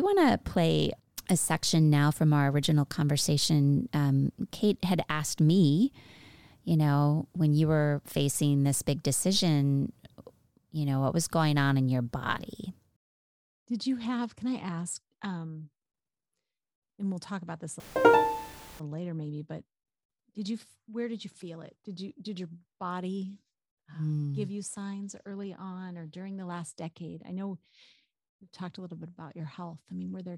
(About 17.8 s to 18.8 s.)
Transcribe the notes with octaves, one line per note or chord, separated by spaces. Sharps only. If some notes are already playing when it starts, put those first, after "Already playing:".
C5
A#4
A5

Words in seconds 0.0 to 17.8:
want to play a section now from our original conversation. Um, Kate had asked me, you know, when you were facing this big decision, you know, what was going on in your body? Did you have, can I ask, um, and we'll talk about this a